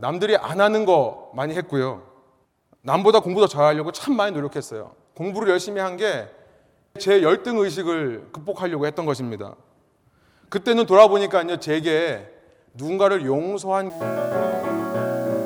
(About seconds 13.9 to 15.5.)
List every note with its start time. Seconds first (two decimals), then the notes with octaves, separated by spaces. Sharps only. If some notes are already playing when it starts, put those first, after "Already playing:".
Already playing: E3
14.00 B2 A3 C#4
14.16 D4
14.31 G2 F#3 A3 C#4
14.42 B3
14.52 B3
14.63 A2 F#3 A3 C#4
14.79 C#4
14.94 B2 A3 C#4
15.26 A2 G3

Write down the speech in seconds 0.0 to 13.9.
남들이 안 하는 거 많이 했고요. 남보다 공부 더 잘하려고 참 많이 노력했어요. 공부를 열심히 한게제 열등 의식을 극복하려고 했던 것입니다. 그때는 돌아보니까요, 제게 누군가를 용서한